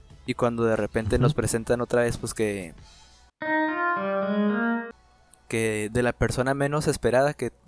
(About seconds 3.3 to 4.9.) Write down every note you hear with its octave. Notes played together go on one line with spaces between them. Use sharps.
D#4
F4
G3
G#3
A#3